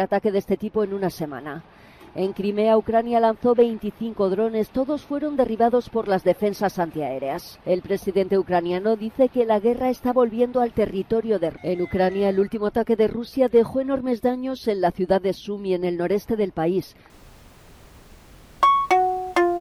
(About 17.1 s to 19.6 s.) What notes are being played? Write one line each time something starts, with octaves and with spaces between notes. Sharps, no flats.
C#6
F#4
F4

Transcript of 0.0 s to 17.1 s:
ataque de este tipo en una semana. En Crimea, Ucrania lanzó 25 drones, todos fueron derribados por las defensas antiaéreas. El presidente ucraniano dice que la guerra está volviendo al territorio de... En Ucrania, el último ataque de Rusia dejó enormes daños en la ciudad de Sumy, en el noreste del país.